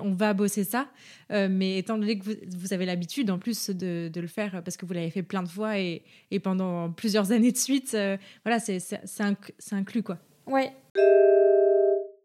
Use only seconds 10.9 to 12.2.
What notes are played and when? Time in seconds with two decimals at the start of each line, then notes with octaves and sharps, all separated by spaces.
10.95 G4 G#4 D#5 E5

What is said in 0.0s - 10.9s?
on va bosser ça. Euh, mais étant donné que vous, avez l'habitude en plus de, le faire parce que vous l'avez fait plein de fois et, pendant plusieurs années de suite, voilà, c'est inclus quoi. Ouais,